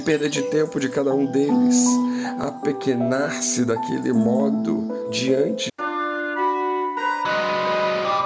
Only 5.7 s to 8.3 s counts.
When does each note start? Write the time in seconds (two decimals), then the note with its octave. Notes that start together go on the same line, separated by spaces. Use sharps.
5.78 D4 F4
6.36 F#4 B5
6.97 B4 C5 A#5 B5
7.25 F#3 G#3 D#5
7.65 C5
8.05 A#2 G3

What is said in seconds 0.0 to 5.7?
perda de tempo de cada um deles, apequenar-se daquele modo diante